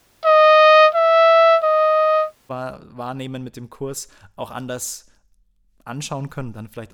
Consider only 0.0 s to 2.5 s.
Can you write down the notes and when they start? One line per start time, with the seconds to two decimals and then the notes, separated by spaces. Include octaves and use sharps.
0.25 D#5
0.95 E5
1.63 D#5